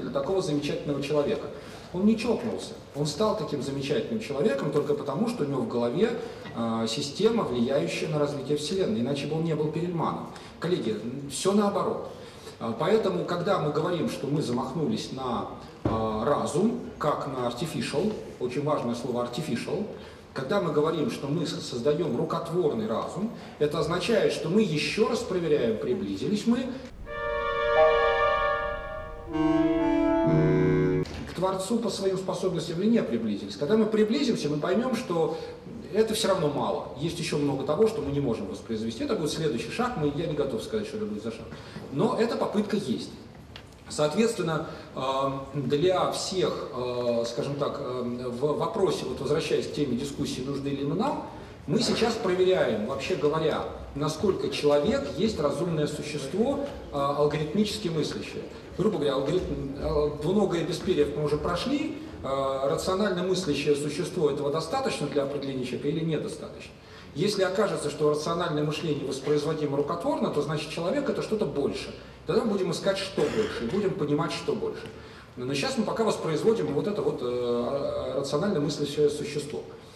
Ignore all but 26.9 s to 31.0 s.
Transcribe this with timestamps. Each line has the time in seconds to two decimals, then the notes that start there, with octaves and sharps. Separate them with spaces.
27.06 A#4 C#5 D5
27.76 D#5 G5
29.29 D#3 E4
29.74 D4
30.24 F#2 D#3 B3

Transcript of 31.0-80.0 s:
к Творцу по своим способностям или не приблизились. Когда мы приблизимся, мы поймем, что это все равно мало. Есть еще много того, что мы не можем воспроизвести. Это будет следующий шаг, мы, я не готов сказать, что это будет за шаг. Но эта попытка есть. Соответственно, эм, для всех, э, скажем так, эм, в вопросе, вот возвращаясь к теме дискуссии, нужны ли мы нам, мы сейчас проверяем, вообще говоря, насколько человек есть разумное существо, э, алгоритмически мыслящее. Грубо говоря, э, двуногое бесперьев мы уже прошли, рационально мыслящее существо этого достаточно для определения человека или недостаточно. Если окажется, что рациональное мышление воспроизводимо рукотворно, то значит человек это что-то больше. Тогда будем искать, что больше, и будем понимать, что больше. Но сейчас мы пока воспроизводим вот это вот э, рационально мыслящее существо.